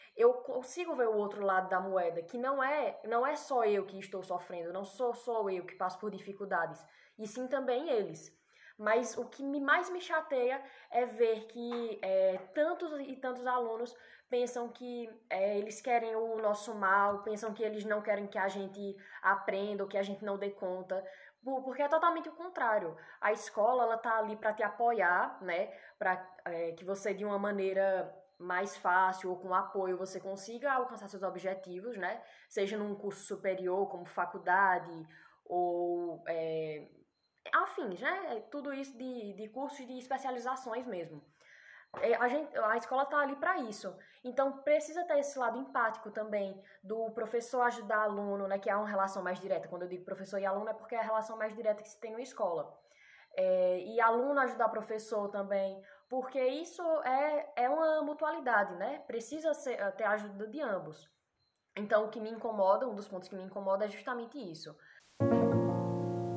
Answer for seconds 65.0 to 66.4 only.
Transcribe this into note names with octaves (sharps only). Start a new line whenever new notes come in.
A#2 C#4
A#3
F3
A#3
A#2 A#3
F3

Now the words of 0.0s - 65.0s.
eu consigo ver o outro lado da moeda, que não é, não é só eu que estou sofrendo, não sou só eu que passo por dificuldades, e sim também eles. Mas o que me, mais me chateia é ver que é, tantos e tantos alunos pensam que é, eles querem o nosso mal, pensam que eles não querem que a gente aprenda ou que a gente não dê conta, porque é totalmente o contrário. A escola ela tá ali para te apoiar, né, para é, que você de uma maneira mais fácil ou com apoio você consiga alcançar seus objetivos, né? Seja num curso superior como faculdade ou é, afins, né? Tudo isso de, de cursos de especializações mesmo. É, a, gente, a escola está ali para isso. Então, precisa ter esse lado empático também, do professor ajudar aluno, né, que é uma relação mais direta. Quando eu digo professor e aluno, é porque é a relação mais direta que se tem na escola. É, e aluno ajudar professor também, porque isso é, é uma mutualidade, né? Precisa ser, ter a ajuda de ambos. Então, o que me incomoda, um dos pontos que me incomoda é justamente isso.